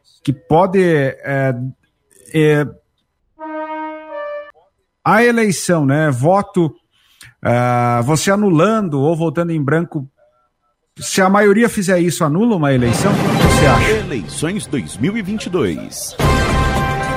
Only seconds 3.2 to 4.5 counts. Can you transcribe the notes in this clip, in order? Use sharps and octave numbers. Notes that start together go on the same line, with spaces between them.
D#4
D5